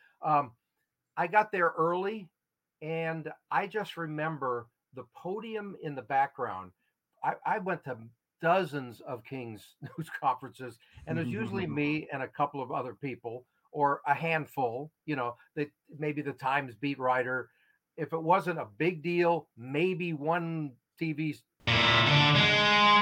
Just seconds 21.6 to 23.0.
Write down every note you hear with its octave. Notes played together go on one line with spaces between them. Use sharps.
A#2 E4
D3 D4
G#3